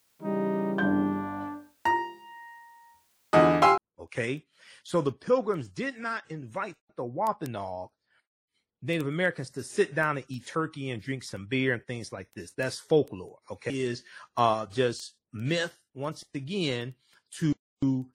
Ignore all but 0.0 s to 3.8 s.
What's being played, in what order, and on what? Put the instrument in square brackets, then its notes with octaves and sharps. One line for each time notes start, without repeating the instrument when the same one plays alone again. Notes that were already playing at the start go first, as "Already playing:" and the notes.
[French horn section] C#3 E3 G3 [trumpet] D#4
[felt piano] G1 G6 [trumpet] D4
[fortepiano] A#5
E2 D3 D#5
G4 F5 G#5 C6 E6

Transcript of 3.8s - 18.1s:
Okay. So the pilgrims did not invite the Wampanoag Native Americans to sit down and eat turkey and drink some beer and things like this. That's folklore. Okay. Is uh just myth once again to